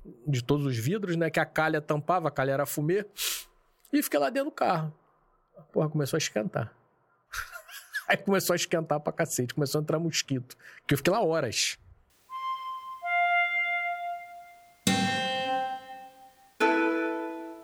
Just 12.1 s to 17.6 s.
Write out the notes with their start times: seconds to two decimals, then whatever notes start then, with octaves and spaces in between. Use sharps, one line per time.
12.30 C6
13.02 F5
14.87 C4
16.60 E4 A4 B4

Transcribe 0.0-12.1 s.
de todos os vidros, né? Que a calha tampava, a calha era fumê. E fiquei lá dentro do carro. Porra, começou a esquentar. Aí começou a esquentar pra cacete, começou a entrar mosquito. Que eu fiquei lá horas.